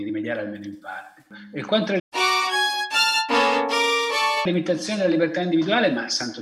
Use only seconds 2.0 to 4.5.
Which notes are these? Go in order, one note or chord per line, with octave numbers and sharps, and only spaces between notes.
F#4 A#5 D6
G#5 G#6
A5 F6
A#3 B3 C#4 A4
A#4 D6
A4 D5 C#6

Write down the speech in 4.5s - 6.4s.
limitazioni della libertà individuale, ma santo